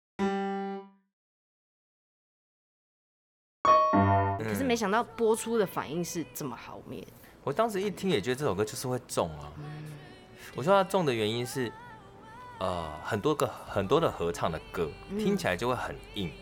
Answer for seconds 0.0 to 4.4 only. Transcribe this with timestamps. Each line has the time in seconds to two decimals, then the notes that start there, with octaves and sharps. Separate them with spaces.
0.19 G3
3.65 D#5 C#6
3.93 G2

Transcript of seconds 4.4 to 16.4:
可是没想到播出的反应是这么好面。我当时一听也觉得这首歌就是会中啊。我说它中的原因是。呃，很多个很多的合唱的歌，嗯、听起来就会很硬。